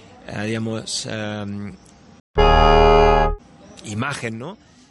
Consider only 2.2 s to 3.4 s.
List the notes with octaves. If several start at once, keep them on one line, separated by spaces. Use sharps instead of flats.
D1 D#2 G#4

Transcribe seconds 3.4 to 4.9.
imagen, ¿no?